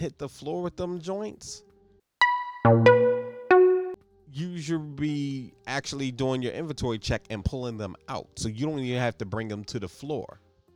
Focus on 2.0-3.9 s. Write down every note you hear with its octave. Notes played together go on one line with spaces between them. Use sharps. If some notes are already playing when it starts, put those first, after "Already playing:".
B5
A#2
B4
F#4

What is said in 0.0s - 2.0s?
hit the floor with them joints,